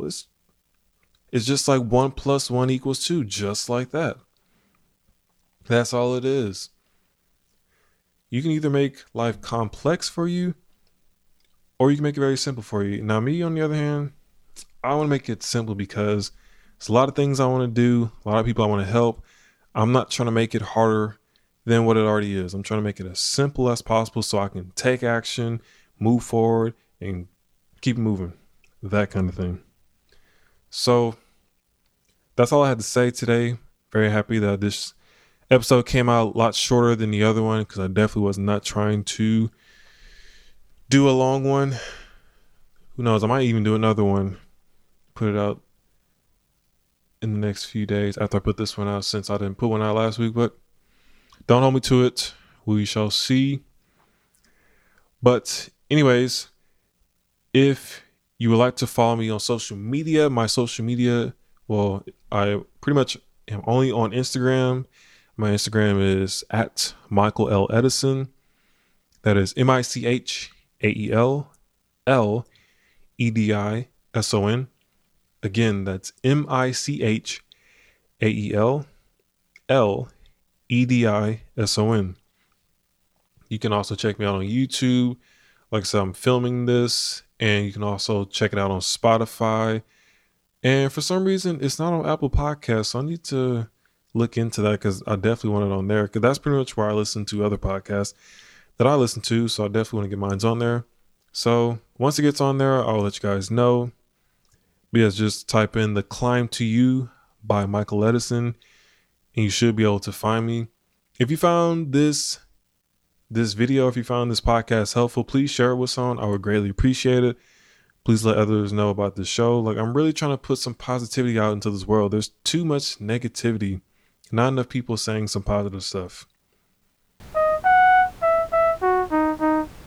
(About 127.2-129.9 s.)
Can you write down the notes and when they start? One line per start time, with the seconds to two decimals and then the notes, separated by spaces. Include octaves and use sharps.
127.35 D#5
127.65 F#5
128.22 E5
128.52 E5
128.82 F#4
129.11 D#4
129.41 D#4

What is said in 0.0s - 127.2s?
It's it's just like one plus one equals two, just like that. That's all it is. You can either make life complex for you or you can make it very simple for you. Now, me, on the other hand, I want to make it simple because it's a lot of things I want to do, a lot of people I want to help. I'm not trying to make it harder than what it already is. I'm trying to make it as simple as possible so I can take action, move forward, and keep moving. That kind of thing. So that's all I had to say today. Very happy that this episode came out a lot shorter than the other one because I definitely was not trying to do a long one. Who knows? I might even do another one, put it out in the next few days after I put this one out since I didn't put one out last week. But don't hold me to it. We shall see. But, anyways, if you would like to follow me on social media, my social media, well, I pretty much am only on Instagram. My Instagram is at Michael L. Edison. That is M I C H A E L L E D I S O N. Again, that's M I C H A E L L E D I S O N. You can also check me out on YouTube. Like I said, I'm filming this and you can also check it out on Spotify. And for some reason, it's not on Apple Podcasts, so I need to look into that because I definitely want it on there because that's pretty much where I listen to other podcasts that I listen to. So I definitely want to get mine's on there. So once it gets on there, I'll let you guys know. Yes, just type in the climb to you by Michael Edison, and you should be able to find me. If you found this this video, if you found this podcast helpful, please share it with someone. I would greatly appreciate it. Please let others know about the show. Like, I'm really trying to put some positivity out into this world. There's too much negativity, not enough people saying some positive stuff.